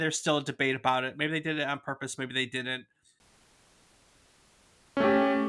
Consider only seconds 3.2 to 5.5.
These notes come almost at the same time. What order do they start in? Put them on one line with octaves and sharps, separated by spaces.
C#4 A3 G4